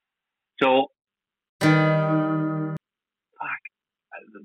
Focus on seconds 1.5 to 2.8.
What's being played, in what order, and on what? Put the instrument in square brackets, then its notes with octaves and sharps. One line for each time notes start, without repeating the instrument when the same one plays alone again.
[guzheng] D#3 G3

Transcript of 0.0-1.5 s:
so